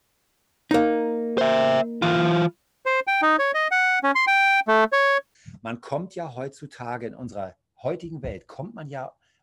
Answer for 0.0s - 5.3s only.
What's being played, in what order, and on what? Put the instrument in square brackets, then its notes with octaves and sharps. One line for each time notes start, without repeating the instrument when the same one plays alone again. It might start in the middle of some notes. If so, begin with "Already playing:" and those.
[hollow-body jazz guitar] A#3 D#4
[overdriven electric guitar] C5 E5
E3 F4
[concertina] C5
G5
D#4
C#5
D#5
F#5
C#4
C6
G5
A3
C#5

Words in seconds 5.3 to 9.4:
Man kommt ja heutzutage in unserer heutigen Welt, kommt man ja